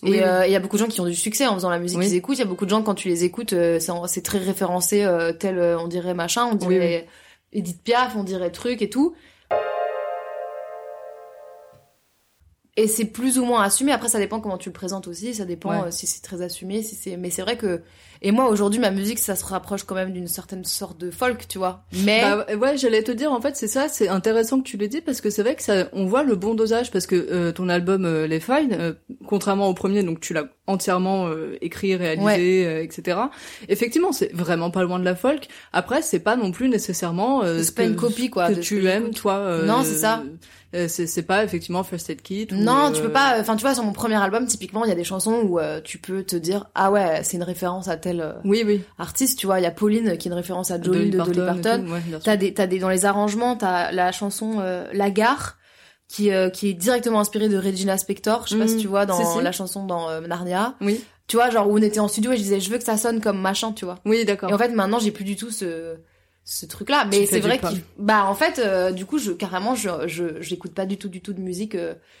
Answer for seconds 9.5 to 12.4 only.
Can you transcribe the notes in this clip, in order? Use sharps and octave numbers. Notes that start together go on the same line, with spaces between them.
G#4 A4 C5 D5 D#5 F5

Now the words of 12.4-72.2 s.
et c'est plus ou moins assumé après ça dépend comment tu le présentes aussi ça dépend Ouais. euh, si c'est très assumé si c'est mais c'est vrai que et moi aujourd'hui ma musique ça se rapproche quand même d'une certaine sorte de folk tu vois mais Bah ouais, j'allais te dire en fait c'est ça, c'est intéressant que tu l'aies dit parce que c'est vrai que ça, on voit le bon dosage parce que euh, ton album euh, Les Fine, euh, contrairement au premier, donc tu l'as entièrement euh, écrit, réalisé, euh, etc. Effectivement, c'est vraiment pas loin de la folk. Après, c'est pas non plus nécessairement euh, C'est ce pas que- une copie, quoi, que de tu aimes toi. euh, Non, c'est ça. Euh, c'est c'est pas effectivement First Aid Kit. ou, non tu euh, peux pas enfin tu vois sur mon premier album typiquement il y a des chansons où euh, tu peux te dire ah ouais c'est une référence à tel euh, Oui, oui. artiste tu vois il y a Pauline qui est une référence à Jolene de Dolly Parton ouais. T'as des, t'as des, dans les arrangements, t'as la chanson euh, La Gare, qui, euh, qui est directement inspirée de Regina Spektor. Je sais pas Mm, si tu vois dans si, si. la chanson dans euh, Narnia. Oui, Tu vois, genre où on était en studio et je disais, je veux que ça sonne comme machin, tu vois. oui, d'accord. Et en fait, maintenant, j'ai plus du tout ce, ce truc-là. Mais Tu fais c'est vrai qu'il, bah, en fait, euh, du coup, je, carrément, je, je, j'écoute pas du tout, du tout de musique, euh,